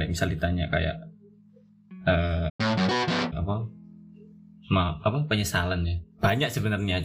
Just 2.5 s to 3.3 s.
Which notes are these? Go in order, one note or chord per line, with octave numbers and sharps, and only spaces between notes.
A2
F#2
F#4 B4
F3 B3